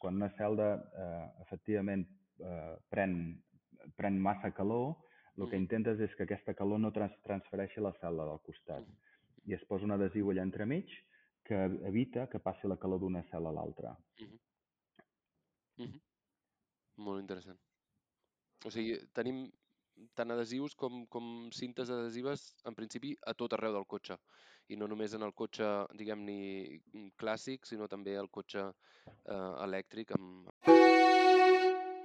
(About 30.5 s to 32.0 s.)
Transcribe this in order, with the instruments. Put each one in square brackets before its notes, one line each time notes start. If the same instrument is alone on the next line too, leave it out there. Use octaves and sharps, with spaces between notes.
[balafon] E4 B4 G#5 [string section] F#4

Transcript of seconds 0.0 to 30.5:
Quan una cel·la eh, efectivament eh, pren, pren massa calor, el que Mhm. intentes és que aquesta calor no trans transfereixi a la cel·la del costat. Mhm. I es posa un adhesiu allà entremig que evita que passi la calor d'una cel·la a l'altra. Mhm. Molt interessant. O sigui, tenim tant adhesius com, com cintes adhesives, en principi, a tot arreu del cotxe. I no només en el cotxe, diguem-ne, clàssic, sinó també el cotxe eh, elèctric amb,